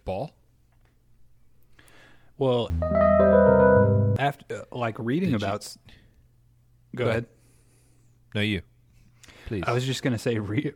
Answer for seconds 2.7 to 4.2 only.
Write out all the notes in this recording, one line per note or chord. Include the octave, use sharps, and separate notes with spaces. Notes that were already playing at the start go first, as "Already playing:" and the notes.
Already playing: E2
D#5
G3 E5
D#5
G3 C5
B4
C3 A#4
B4
G#2